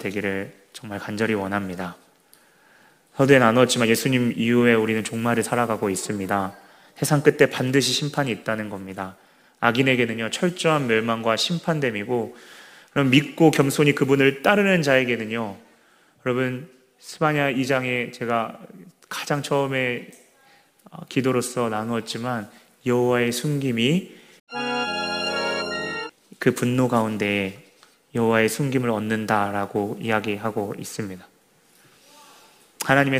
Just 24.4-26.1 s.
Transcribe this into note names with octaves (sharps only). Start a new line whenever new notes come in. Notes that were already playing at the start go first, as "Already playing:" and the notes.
C#3 B3 G#5 F6
F2 G#3
A#4 C#5
D#3 A4 A#6